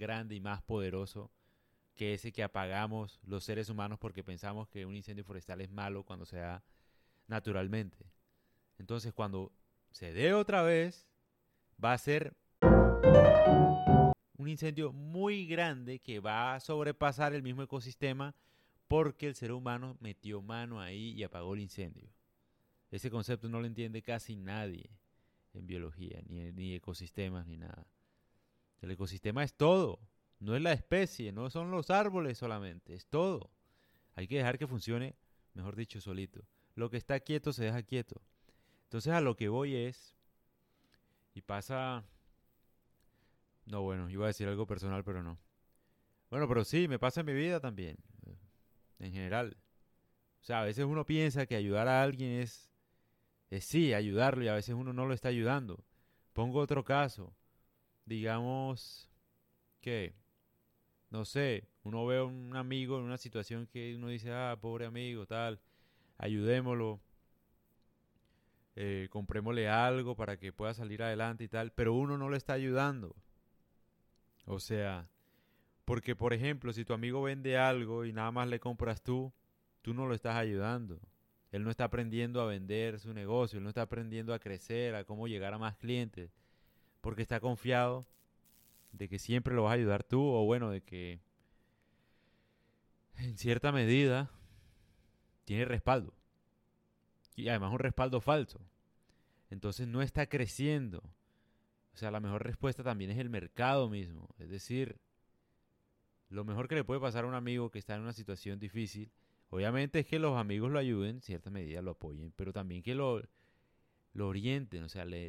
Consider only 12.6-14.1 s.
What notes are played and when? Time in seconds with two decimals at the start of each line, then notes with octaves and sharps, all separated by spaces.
12.62 A#1 A2 F#3 A#4
13.03 A1 G2 D3 C5
13.14 D5
13.25 D#5
13.35 D#5
13.45 D#2 D3 F#3 F#5
13.87 D2 C3 G3 F#5